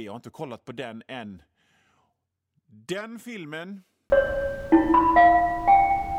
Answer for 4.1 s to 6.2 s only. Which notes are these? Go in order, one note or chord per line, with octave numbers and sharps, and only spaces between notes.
C#5
E4
B5
F5
G5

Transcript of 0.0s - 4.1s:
Jag har inte kollat på den än. Den filmen